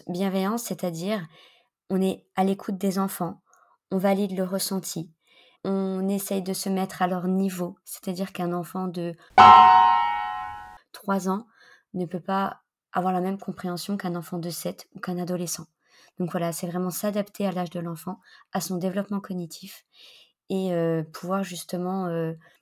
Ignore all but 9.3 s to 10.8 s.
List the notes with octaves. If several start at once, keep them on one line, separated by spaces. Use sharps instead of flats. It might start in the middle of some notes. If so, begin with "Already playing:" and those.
F#5 G#5 A#5 C6 E6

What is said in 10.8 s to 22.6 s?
3 ans ne peut pas avoir la même compréhension qu'un enfant de 7 ou qu'un adolescent. Donc voilà, c'est vraiment s'adapter à l'âge de l'enfant, à son développement cognitif et euh, pouvoir justement euh,